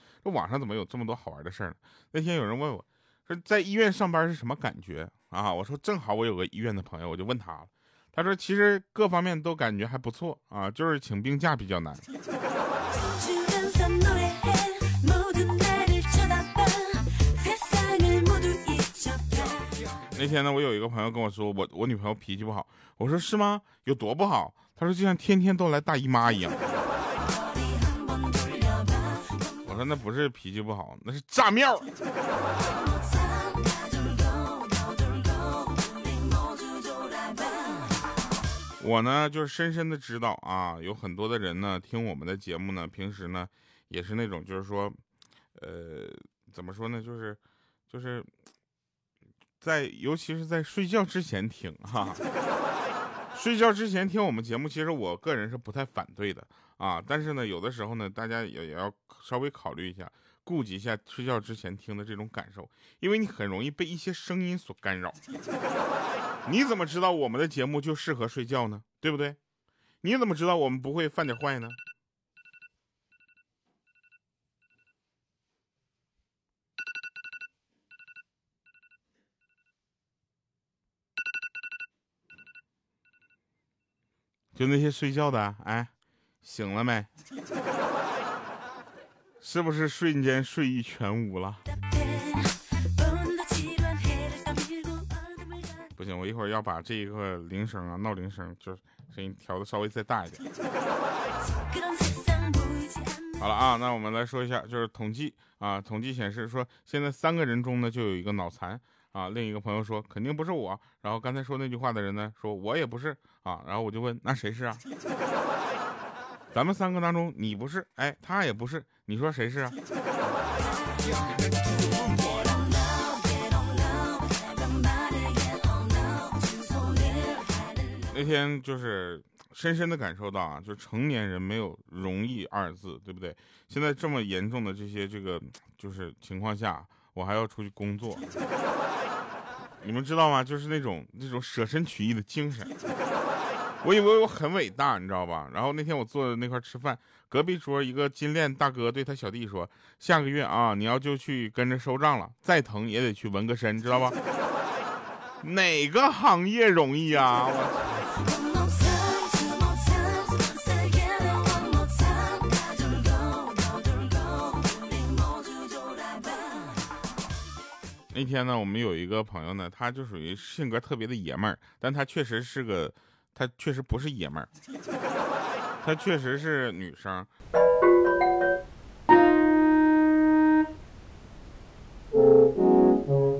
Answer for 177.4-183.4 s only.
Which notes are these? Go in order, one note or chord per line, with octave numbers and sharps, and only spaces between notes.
B4 D5 D#5 G#5 B5
F4 G4 C5
C#5 B5
F#5
C#5
D#4 F4 A#5
C3 A#3 C4 G#4 A4
F#3 G#3 B3 C#4 E4 F#4
C#3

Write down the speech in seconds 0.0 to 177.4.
这网上怎么有这么多好玩的事儿呢？那天有人问我，说在医院上班是什么感觉啊？我说正好我有个医院的朋友，我就问他了。他说其实各方面都感觉还不错啊，就是请病假比较难。那天呢，我有一个朋友跟我说，我我女朋友脾气不好。我说是吗？有多不好？他说就像天天都来大姨妈一样。我说那不是脾气不好，那是炸庙。我呢，就是深深的知道啊，有很多的人呢，听我们的节目呢，平时呢，也是那种就是说，呃，怎么说呢，就是就是。在，尤其是在睡觉之前听哈，睡觉之前听我们节目，其实我个人是不太反对的啊。但是呢，有的时候呢，大家也也要稍微考虑一下，顾及一下睡觉之前听的这种感受，因为你很容易被一些声音所干扰。你怎么知道我们的节目就适合睡觉呢？对不对？你怎么知道我们不会犯点坏呢？就那些睡觉的，哎，醒了没？是不是瞬间睡意全无了？不行，我一会儿要把这个铃声啊、闹铃声，就是声音调的稍微再大一点。好了啊，那我们来说一下，就是统计啊，统计显示说，现在三个人中呢就有一个脑残。啊，另一个朋友说肯定不是我，然后刚才说那句话的人呢，说我也不是啊，然后我就问那谁是啊？咱们三个当中你不是，哎，他也不是，你说谁是啊？那天就是深深的感受到啊，就成年人没有容易二字，对不对？现在这么严重的这些这个就是情况下，我还要出去工作。你们知道吗？就是那种那种舍身取义的精神。我以为我很伟大，你知道吧？然后那天我坐在那块吃饭，隔壁桌一个金链大哥对他小弟说：“下个月啊，你要就去跟着收账了，再疼也得去纹个身，知道吧？”哪个行业容易啊？那天呢，我们有一个朋友呢，他就属于性格特别的爷们儿，但他确实是个，他确实不是爷们儿，他确实是女生